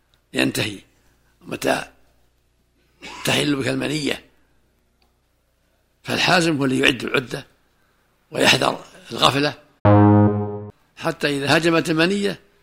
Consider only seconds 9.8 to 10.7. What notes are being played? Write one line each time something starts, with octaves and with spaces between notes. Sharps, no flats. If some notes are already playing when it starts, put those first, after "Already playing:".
G#2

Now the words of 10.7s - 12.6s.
حتى إذا هجمت المنية